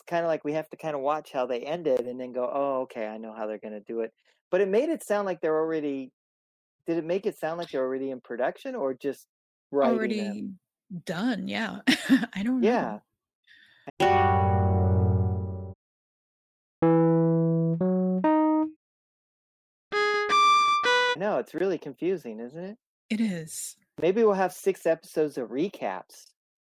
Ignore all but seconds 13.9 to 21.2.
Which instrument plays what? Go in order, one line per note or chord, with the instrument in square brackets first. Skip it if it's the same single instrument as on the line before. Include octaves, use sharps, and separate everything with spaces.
[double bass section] F#2 A2 [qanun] G3 F#4
[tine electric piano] E3
F#3
D#4
[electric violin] G#4
D6
B4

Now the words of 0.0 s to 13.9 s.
kind of like we have to kind of watch how they end it and then go, oh, okay, I know how they're going to do it. But it made it sound like they're already. Did it make it sound like they're already in production or just already them? done. Yeah, I don't know. Yeah,